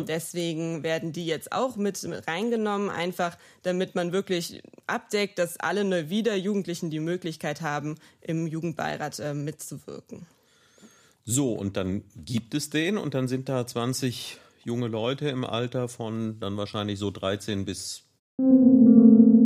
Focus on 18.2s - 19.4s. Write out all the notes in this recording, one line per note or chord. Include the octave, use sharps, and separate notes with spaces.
C4
B3
A#3
A3
A#3
A3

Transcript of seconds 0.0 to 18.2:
Deswegen werden die jetzt auch mit reingenommen, einfach damit man wirklich abdeckt, dass alle Neuwieder Jugendlichen die Möglichkeit haben, im Jugendbeirat äh, mitzuwirken. So, und dann gibt es den und dann sind da 20 junge Leute im Alter von dann wahrscheinlich so 13 bis